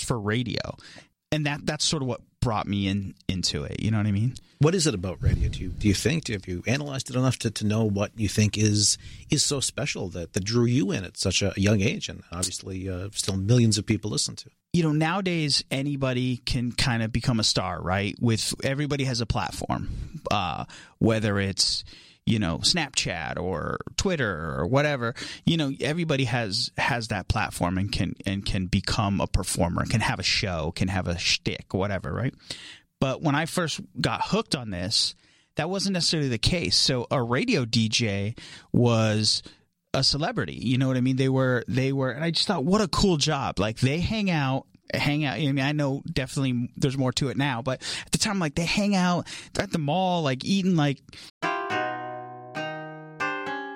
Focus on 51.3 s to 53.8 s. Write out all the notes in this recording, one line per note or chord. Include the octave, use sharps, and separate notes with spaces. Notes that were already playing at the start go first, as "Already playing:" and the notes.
E4 F4 G4
B2 D#4 F4 F#4
D#3 D#4 A#5
D4 G4 C5
C#4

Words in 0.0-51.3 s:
for radio. And that, that's sort of what brought me in into it. You know what I mean? What is it about radio? Do you, do you think, have you analyzed it enough to, to know what you think is, is so special that, that drew you in at such a young age? And obviously, uh, still millions of people listen to you know nowadays anybody can kind of become a star right with everybody has a platform uh, whether it's you know Snapchat or Twitter or whatever you know everybody has has that platform and can and can become a performer can have a show can have a shtick whatever right? But when I first got hooked on this that wasn't necessarily the case. So a radio DJ was a celebrity you know what I mean? They were they were and I just thought what a cool job. Like they hang out hang out. I mean, I know definitely there's more to it now, but at the time, like they hang out they're at the mall, like eating like